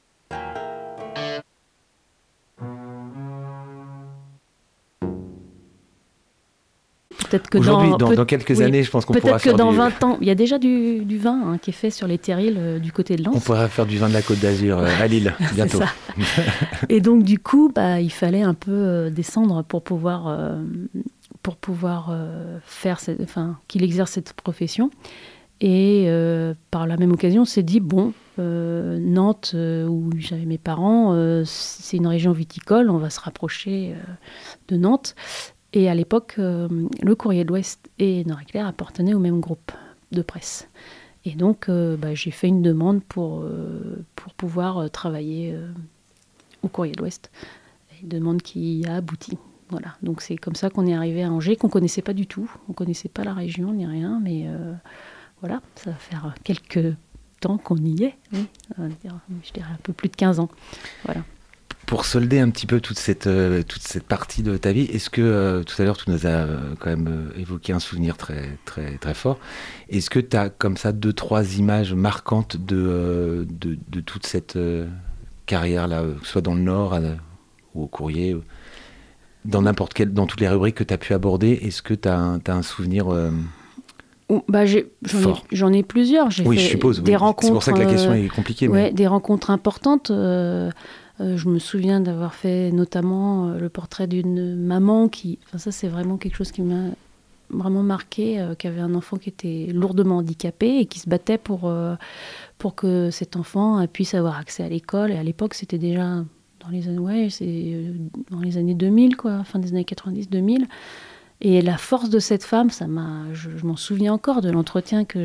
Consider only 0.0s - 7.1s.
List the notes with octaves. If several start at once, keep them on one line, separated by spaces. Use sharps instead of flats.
D#2 A#2 E3 F#3 A#3 G5 G#5
G#4 A#4 E5 G5
D2 A3
D3
B2
C#3
G1 C#2 F#2